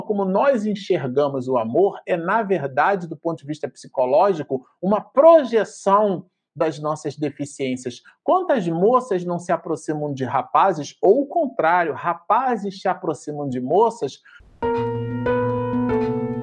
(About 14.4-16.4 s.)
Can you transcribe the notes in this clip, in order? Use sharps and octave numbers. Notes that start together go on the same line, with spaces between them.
B3 A#4
A#2
A#2
B3
B3 B4
A#2
A#2
B3
A#3 A4
C3
A#3